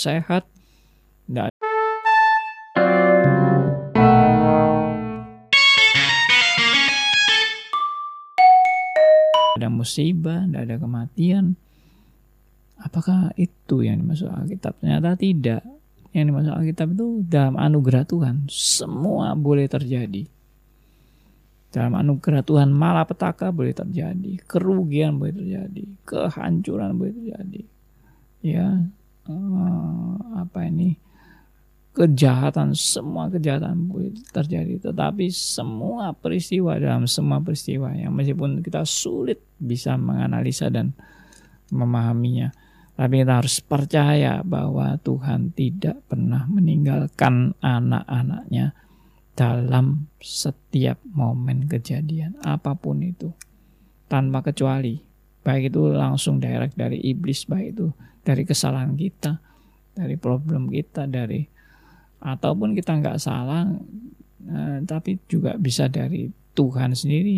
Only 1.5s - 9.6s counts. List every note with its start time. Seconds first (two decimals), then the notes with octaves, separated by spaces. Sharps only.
1.63 A4
2.06 A5
2.76 F#3 C4 F4 D5
3.24 F#2 C#3 G3
3.95 A#1 B2 D#3 A3 E5 F#5 B5
5.53 C#5
5.78 A4
5.95 C#3
6.09 A#5
6.30 B3
6.41 F5
6.59 A#3
6.74 C#4
6.89 G#5
7.14 G#5
7.29 A4
7.73 D6
8.38 F#5
8.65 C#7
8.96 D#5
9.34 B5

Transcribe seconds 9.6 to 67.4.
ada musibah, tidak ada kematian. Apakah itu yang dimaksud Alkitab? Ternyata tidak. Yang dimaksud Alkitab itu dalam anugerah Tuhan semua boleh terjadi dalam anugerah Tuhan malapetaka boleh terjadi, kerugian boleh terjadi, kehancuran boleh terjadi. Ya, uh, apa ini? Kejahatan, semua kejahatan boleh terjadi. Tetapi semua peristiwa dalam semua peristiwa yang meskipun kita sulit bisa menganalisa dan memahaminya, tapi kita harus percaya bahwa Tuhan tidak pernah meninggalkan anak-anaknya dalam setiap momen kejadian apa pun itu. Tanpa kecuali baik itu langsung direct dari iblis baik itu dari kesalahan kita dari problem kita dari ataupun kita nggak salah eh, tapi juga bisa dari Tuhan sendiri